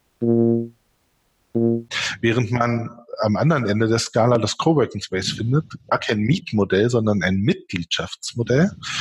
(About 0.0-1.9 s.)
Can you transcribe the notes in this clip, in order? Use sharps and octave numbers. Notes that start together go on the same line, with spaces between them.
A#2
A#2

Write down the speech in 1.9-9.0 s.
Während man am anderen Ende der Skala das Coworking Space findet, gar kein Mietmodell, sondern ein Mitgliedschaftsmodell.